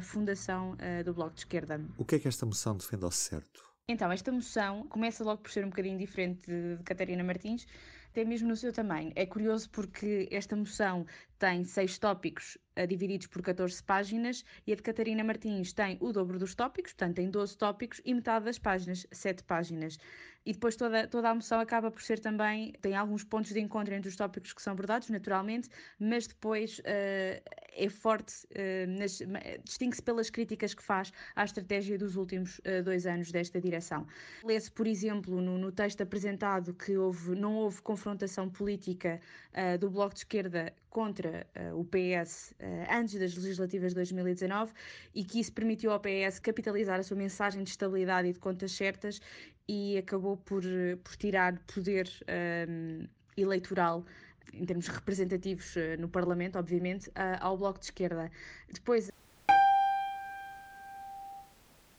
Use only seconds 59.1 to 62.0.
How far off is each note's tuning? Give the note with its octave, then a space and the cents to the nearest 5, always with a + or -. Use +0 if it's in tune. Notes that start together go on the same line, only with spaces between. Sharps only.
G5 +5